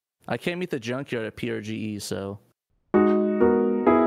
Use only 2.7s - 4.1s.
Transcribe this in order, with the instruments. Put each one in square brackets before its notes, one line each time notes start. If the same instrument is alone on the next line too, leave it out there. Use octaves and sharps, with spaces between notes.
[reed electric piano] G#3 [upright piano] D#4 F#4
[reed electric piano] B3 [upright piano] F#4 A#4
[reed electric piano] B3 [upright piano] E4 G#4